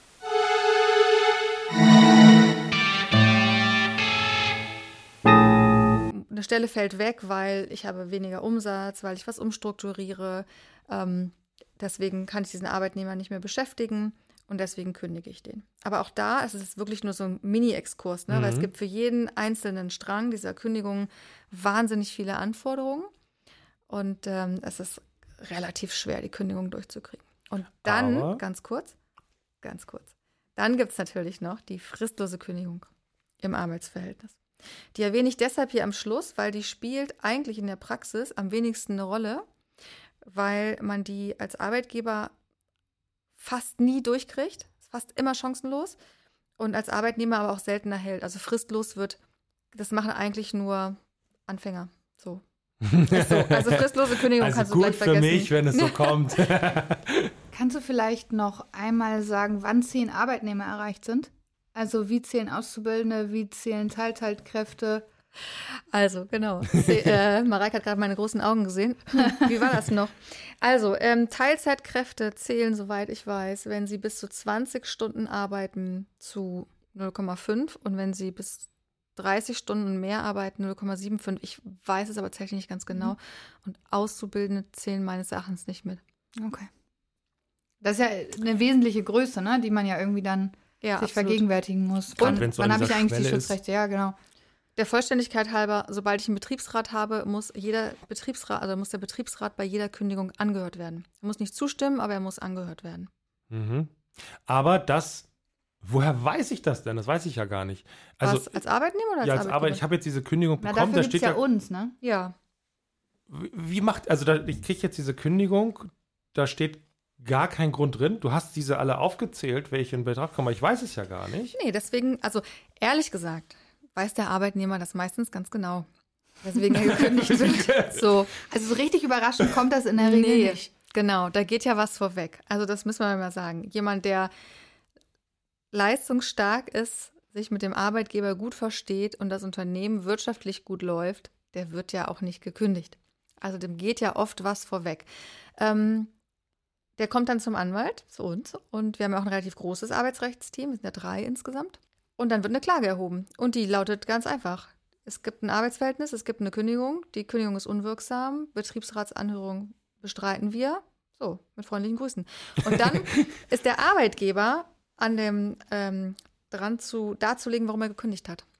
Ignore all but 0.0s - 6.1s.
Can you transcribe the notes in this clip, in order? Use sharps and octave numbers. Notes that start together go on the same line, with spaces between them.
G#4 A4 F#5
D#3 E3 A3 F#5 B5 A#6
G3 D5
A2 G4 D5
G#4 A4
A#1 A2 G#4 A5 D#6 A#6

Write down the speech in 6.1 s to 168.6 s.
eine Stelle fällt weg, weil ich habe weniger Umsatz, weil ich was umstrukturiere. Ähm, deswegen kann ich diesen Arbeitnehmer nicht mehr beschäftigen und deswegen kündige ich den. Aber auch da ist es wirklich nur so ein Mini-Exkurs, ne? weil es gibt für jeden einzelnen Strang dieser Kündigung wahnsinnig viele Anforderungen und ähm, es ist relativ schwer, die Kündigung durchzukriegen. Und dann, Aber- ganz kurz, ganz kurz, dann gibt's natürlich noch die fristlose Kündigung im Arbeitsverhältnis. Die erwähne ich deshalb hier am Schluss, weil die spielt eigentlich in der Praxis am wenigsten eine Rolle, weil man die als Arbeitgeber fast nie durchkriegt, ist fast immer chancenlos und als Arbeitnehmer aber auch seltener hält. Also fristlos wird, das machen eigentlich nur Anfänger. So. So. Also fristlose Kündigung Also kannst du gut gleich für vergessen. mich, wenn es so kommt. Kannst du vielleicht noch einmal sagen, wann zehn Arbeitnehmer erreicht sind? Also wie zählen Auszubildende, wie zählen Teilzeitkräfte? Also, genau. Äh, Mareike hat gerade meine großen Augen gesehen. Wie war das noch? Also, ähm, Teilzeitkräfte zählen, soweit ich weiß, wenn sie bis zu 20 Stunden arbeiten, zu 0,5 und wenn sie bis 30 Stunden mehr arbeiten, 0,75. Ich weiß es aber tatsächlich nicht ganz genau. Und Auszubildende zählen meines Erachtens nicht mit. Okay. Das ist ja eine wesentliche Größe, ne? die man ja irgendwie dann Ja, sich absolut. vergegenwärtigen muss. Gerade Wann, wenn's so wann an habe ich eigentlich die Schwelle ist. Schutzrechte? Ja, genau. Der Vollständigkeit halber, sobald ich einen Betriebsrat habe, muss jeder Betriebsrat, also muss der Betriebsrat bei jeder Kündigung angehört werden. Er muss nicht zustimmen, aber er muss angehört werden. Mhm. Aber das, woher weiß ich das denn? Das weiß ich ja gar nicht. Also, Was, als Arbeitnehmer oder als ja, als Arbeitgeber? Arbeit, ich habe jetzt diese Kündigung Na, bekommen, dafür da steht ja ja, uns, ne? ja, wie wie macht, also da, ich kriege jetzt diese Kündigung, da steht gar kein Grund drin. Du hast diese alle aufgezählt, welche in Betracht kommen, aber ich weiß es ja gar nicht. nee, deswegen, also ehrlich gesagt, weiß der Arbeitnehmer das meistens ganz genau. Weswegen er gekündigt wird. So. Also so richtig überraschend kommt das in der Regel Nee, nicht. genau, da geht ja was vorweg. Also das müssen wir mal sagen. Jemand, der leistungsstark ist, sich mit dem Arbeitgeber gut versteht und das Unternehmen wirtschaftlich gut läuft, der wird ja auch nicht gekündigt. Also dem geht ja oft was vorweg. Ähm, der kommt dann zum Anwalt, zu uns, und wir haben ja auch ein relativ großes Arbeitsrechtsteam, wir sind ja drei insgesamt. Und dann wird eine Klage erhoben. Und die lautet ganz einfach. Es gibt ein Arbeitsverhältnis, es gibt eine Kündigung, die Kündigung ist unwirksam, Betriebsratsanhörung bestreiten wir. So, mit freundlichen Grüßen. Und dann ist der Arbeitgeber an dem ähm, dran zu darzulegen, warum er gekündigt hat.